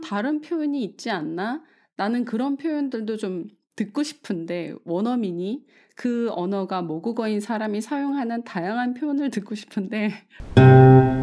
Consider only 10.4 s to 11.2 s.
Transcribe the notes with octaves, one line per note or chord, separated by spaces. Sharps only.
C3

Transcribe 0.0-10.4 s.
다른 표현이 있지 않나? 나는 그런 표현들도 좀 듣고 싶은데 원어민이 그 언어가 모국어인 사람이 사용하는 다양한 표현을 듣고 싶은데